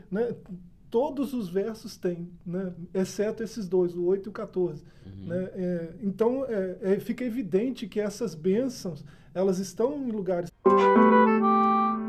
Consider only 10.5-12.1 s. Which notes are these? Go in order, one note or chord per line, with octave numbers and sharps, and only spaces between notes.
G3 C5
B4
A3 B4
B4
A4
G4